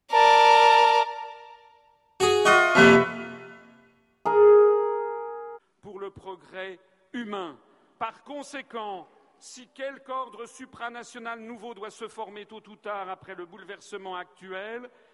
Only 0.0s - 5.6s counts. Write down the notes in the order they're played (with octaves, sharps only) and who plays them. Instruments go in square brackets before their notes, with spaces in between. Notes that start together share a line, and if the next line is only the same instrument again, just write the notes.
[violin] A#4 D5 [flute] A5
[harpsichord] F#4 G#4
[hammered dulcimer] F4 F#4 [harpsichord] D#5 E5
[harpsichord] F2 C3 A#3 [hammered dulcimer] B4 E5
[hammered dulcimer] G#4 A#4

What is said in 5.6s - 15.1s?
pour le progrès humain. Par conséquent, si quelque ordre supranational nouveau doit se former tôt ou tard après le bouleversement actuel,